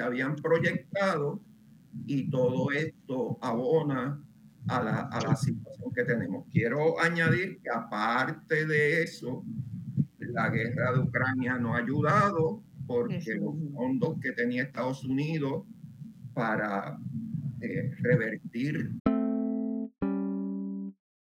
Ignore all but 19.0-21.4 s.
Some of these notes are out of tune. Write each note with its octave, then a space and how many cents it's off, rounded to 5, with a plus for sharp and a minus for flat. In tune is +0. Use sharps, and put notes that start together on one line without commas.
A3 +0 C4 +0
G3 +0 C#4 +0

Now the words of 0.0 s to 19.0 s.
habían proyectado y todo esto abona a la, a la situación que tenemos. Quiero añadir que aparte de eso, la guerra de Ucrania no ha ayudado porque los fondos que tenía Estados Unidos para eh, revertir